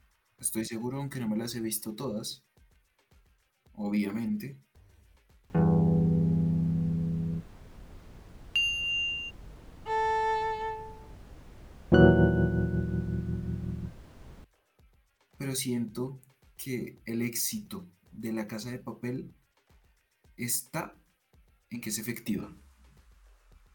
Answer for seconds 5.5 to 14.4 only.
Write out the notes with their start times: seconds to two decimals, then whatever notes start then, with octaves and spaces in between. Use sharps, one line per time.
5.55 E2 G2
8.56 F7
9.86 A4
11.92 D#2 A#2 E3 F#3 F#6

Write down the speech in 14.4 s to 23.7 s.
Pero siento que el éxito de La Casa de Papel está en que es efectiva.